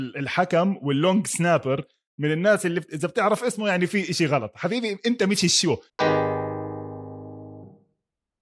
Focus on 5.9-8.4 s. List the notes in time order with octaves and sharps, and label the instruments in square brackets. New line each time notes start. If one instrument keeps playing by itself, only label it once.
[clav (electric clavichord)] G#1 D#3 G#3 G4 B4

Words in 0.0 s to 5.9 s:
الحكم وال long snapper من الناس اللي إذا بتعرف اسمه يعني في إشي غلط. حبيبي أنت مش ال show.